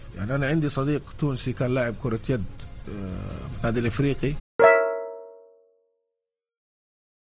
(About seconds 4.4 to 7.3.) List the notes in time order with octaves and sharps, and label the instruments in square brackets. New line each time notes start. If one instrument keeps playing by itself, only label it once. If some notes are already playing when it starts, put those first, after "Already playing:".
[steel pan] A#4 C#5 E5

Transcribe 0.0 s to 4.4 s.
يعني أنا عندي صديق تونسي كان لاعب كرة يد آه نادي الإفريقي.